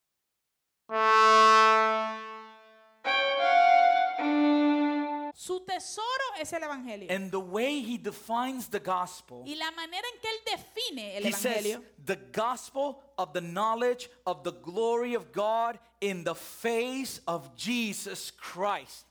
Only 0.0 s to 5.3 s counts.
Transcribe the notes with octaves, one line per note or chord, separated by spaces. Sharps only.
A3
C#5 G5
F5 F#5
D4